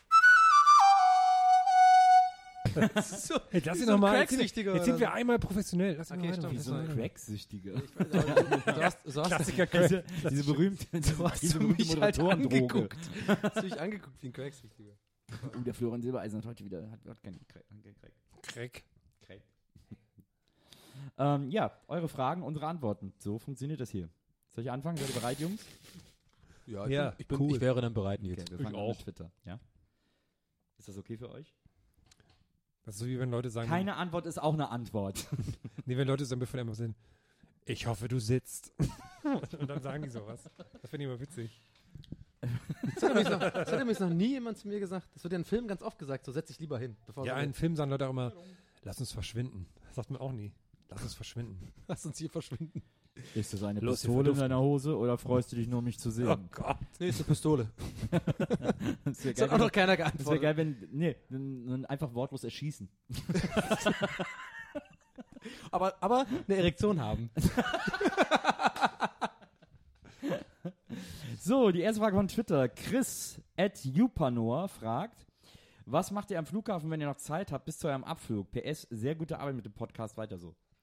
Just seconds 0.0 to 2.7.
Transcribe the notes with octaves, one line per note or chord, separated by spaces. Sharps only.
E6
F#6
E6
D6
D6
G5
G5
F#5
G5
F#5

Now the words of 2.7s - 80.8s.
so, Hey, wie ihn so noch ein mal. Jetzt, jetzt sind wir einmal professionell. Lass Okay, stimmt. Wie so ein Cracksüchtiger. Du du Klassiker Diese, Crack. diese berühmte, du hast diese berühmte mich halt Moderatoren-Droge. angeguckt. Hast mich angeguckt wie ein Cracksüchtiger. Oh, der Florian Silbereisen hat heute wieder, hat, hat keinen Crack. Crack. Ähm, ja, eure Fragen, unsere Antworten. So funktioniert das hier. Soll ich anfangen? Seid ihr bereit, Jungs? Ja, ich, Ja, bin, ich, bin, cool. ich wäre dann bereit, Nils. Okay, wir fangen an mit Twitter. Ja? Ist das okay für euch? Das ist so wie wenn Leute sagen, Keine Antwort ist auch eine Antwort. nee, wenn Leute sagen, bevor die einfach sind, ich hoffe, du sitzt. Und dann sagen die sowas. Das finde ich immer witzig. Das hat, übrigens noch, das hat übrigens noch nie jemand zu mir gesagt. Das wird ja in Filmen ganz oft gesagt, so setz dich lieber hin. Bevor Ja, in Filmen sagen Leute auch immer, lass uns verschwinden. Das sagt man auch nie. Lass uns verschwinden. Lass uns hier verschwinden. Ist das eine Los, Pistole in deiner Hose oder freust du dich nur, mich zu sehen? Oh Gott. Nee, ist eine Pistole. das wäre Das hat auch geil, noch keiner das wär geantwortet. geil, wenn, nee, dann, dann einfach wortlos erschießen. Aber, aber eine Erektion haben. So, die erste Frage von Twitter. Chris at Jupanor fragt, was macht ihr am Flughafen, wenn ihr noch Zeit habt bis zu eurem Abflug? PS, sehr gute Arbeit mit dem Podcast, weiter so.